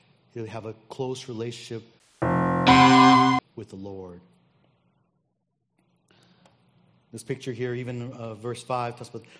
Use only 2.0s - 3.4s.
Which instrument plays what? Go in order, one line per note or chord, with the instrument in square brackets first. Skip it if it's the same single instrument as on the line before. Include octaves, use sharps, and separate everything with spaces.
[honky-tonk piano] F1
[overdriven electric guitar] C3 [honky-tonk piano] F#5 B5 [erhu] C6